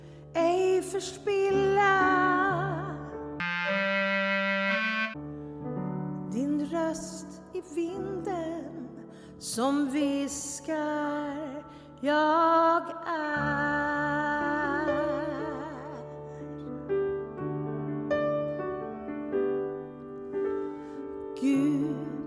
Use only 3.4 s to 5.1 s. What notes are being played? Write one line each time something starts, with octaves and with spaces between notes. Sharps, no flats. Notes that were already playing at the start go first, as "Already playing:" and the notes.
Already playing: F3
G3
A3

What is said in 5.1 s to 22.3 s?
din röst i vinden som viskar jag är. Gud,